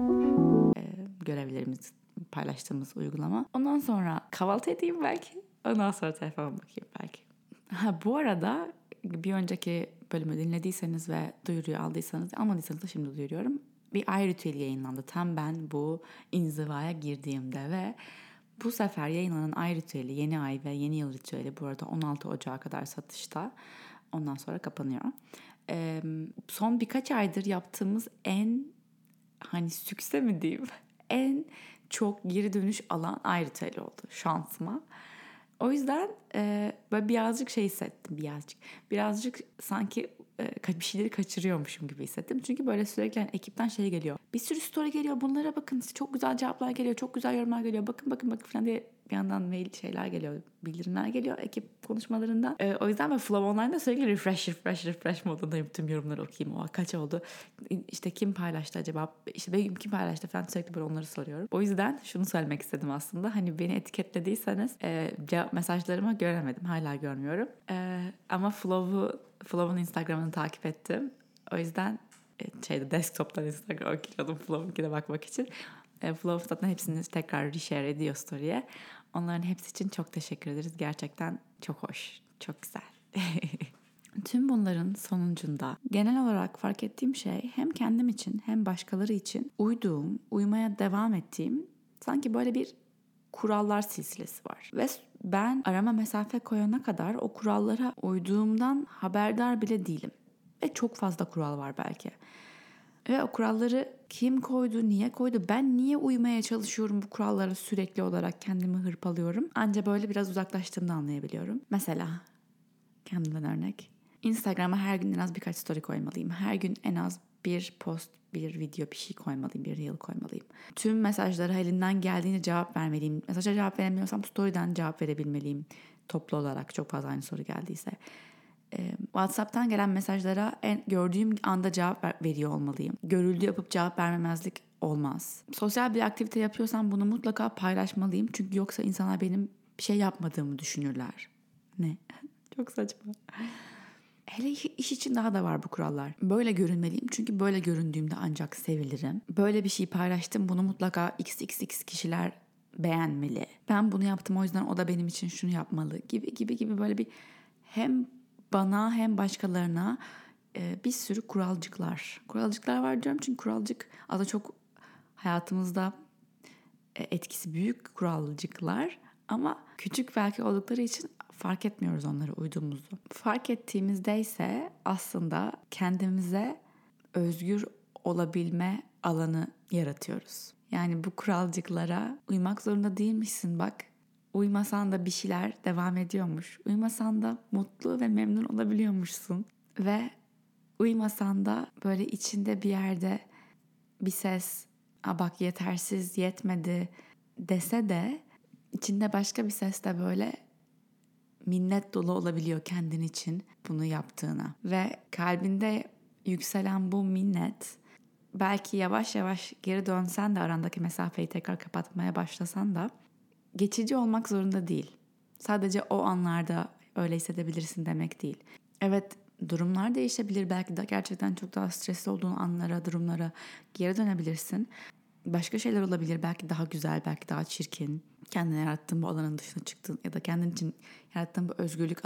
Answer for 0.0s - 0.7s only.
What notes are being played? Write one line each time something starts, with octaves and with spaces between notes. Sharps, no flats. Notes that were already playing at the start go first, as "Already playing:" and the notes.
Already playing: B3
F#4
C#4
E3
A3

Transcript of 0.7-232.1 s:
E, görevlerimiz paylaştığımız uygulama. Ondan sonra kahvaltı edeyim belki. Ondan sonra telefona bakayım belki. Ha bu arada bir önceki bölümü dinlediyseniz ve duyuruyu aldıysanız almadıysanız da şimdi duyuruyorum. Bir ay ritüeli yayınlandı tam ben bu inzivaya girdiğimde ve bu sefer yayınlanan ay ritüeli, yeni ay ve yeni yıl ritüeli bu arada 16 Ocağı kadar satışta. Ondan sonra kapanıyor. Ee, son birkaç aydır yaptığımız en hani sükse mi diyeyim en çok geri dönüş alan ay ritüeli oldu şansıma. O yüzden e, böyle birazcık şey hissettim birazcık. Birazcık sanki bir şeyleri kaçırıyormuşum gibi hissettim. Çünkü böyle sürekli yani ekipten şey geliyor. Bir sürü story geliyor bunlara bakın çok güzel cevaplar geliyor çok güzel yorumlar geliyor bakın bakın bakın falan diye bir yandan mail şeyler geliyor, bildirimler geliyor ekip konuşmalarından. E, o yüzden ben Flow Online'da sürekli refresh, refresh, refresh modundayım. Tüm yorumları okuyayım. O kaç oldu? İşte kim paylaştı acaba? İşte benim kim paylaştı falan sürekli böyle onları soruyorum. O yüzden şunu söylemek istedim aslında. Hani beni etiketlediyseniz e, cevap mesajlarımı göremedim. Hala görmüyorum. E, ama Flow'u, Flow'un Instagram'ını takip ettim. O yüzden e, şeyde desktop'tan Instagram giriyordum Flow'unkine bakmak için. Flow zaten hepsini tekrar reshare ediyor story'e. Onların hepsi için çok teşekkür ederiz. Gerçekten çok hoş, çok güzel. Tüm bunların sonucunda genel olarak fark ettiğim şey hem kendim için hem başkaları için uyduğum, uymaya devam ettiğim sanki böyle bir kurallar silsilesi var. Ve ben arama mesafe koyana kadar o kurallara uyduğumdan haberdar bile değilim. Ve çok fazla kural var belki. Ve o kuralları kim koydu, niye koydu, ben niye uymaya çalışıyorum bu kurallara sürekli olarak kendimi hırpalıyorum. Anca böyle biraz uzaklaştığımda anlayabiliyorum. Mesela kendimden örnek. Instagram'a her gün en az birkaç story koymalıyım. Her gün en az bir post, bir video, bir şey koymalıyım, bir reel koymalıyım. Tüm mesajlara elinden geldiğince cevap vermeliyim. Mesaja cevap veremiyorsam story'den cevap verebilmeliyim. Toplu olarak çok fazla aynı soru geldiyse. Ee, WhatsApp'tan gelen mesajlara en gördüğüm anda cevap ver, veriyor olmalıyım. Görüldü yapıp cevap vermemezlik olmaz. Sosyal bir aktivite yapıyorsam bunu mutlaka paylaşmalıyım. Çünkü yoksa insanlar benim bir şey yapmadığımı düşünürler. Ne? Çok saçma. Hele iş için daha da var bu kurallar. Böyle görünmeliyim çünkü böyle göründüğümde ancak sevilirim. Böyle bir şey paylaştım bunu mutlaka xxx kişiler beğenmeli. Ben bunu yaptım o yüzden o da benim için şunu yapmalı gibi gibi gibi böyle bir hem bana hem başkalarına e, bir sürü kuralcıklar. Kuralcıklar var diyorum çünkü kuralcık aslında çok hayatımızda e, etkisi büyük kuralcıklar ama küçük belki oldukları için fark etmiyoruz onları uyduğumuzu. Fark ettiğimizde ise aslında kendimize özgür olabilme alanı yaratıyoruz. Yani bu kuralcıklara uymak zorunda değilmişsin bak. Uymasan da bir şeyler devam ediyormuş. Uymasan da mutlu ve memnun olabiliyormuşsun. Ve uymasan da böyle içinde bir yerde bir ses A bak yetersiz yetmedi dese de içinde başka bir ses de böyle minnet dolu olabiliyor kendin için bunu yaptığına. Ve kalbinde yükselen bu minnet belki yavaş yavaş geri dönsen de arandaki mesafeyi tekrar kapatmaya başlasan da geçici olmak zorunda değil. Sadece o anlarda öyle hissedebilirsin demek değil. Evet durumlar değişebilir. Belki de gerçekten çok daha stresli olduğun anlara, durumlara geri dönebilirsin. Başka şeyler olabilir. Belki daha güzel, belki daha çirkin. Kendine yarattığın bu alanın dışına çıktığın ya da kendin için yarattığın bu özgürlük